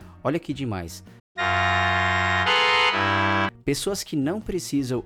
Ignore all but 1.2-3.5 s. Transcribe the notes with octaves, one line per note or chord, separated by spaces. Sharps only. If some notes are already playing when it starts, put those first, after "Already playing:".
F#2 F4 A#6
G#4 A4 B4 F#5 A#5 C6
G2 E4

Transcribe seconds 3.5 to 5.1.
Pessoas que não precisam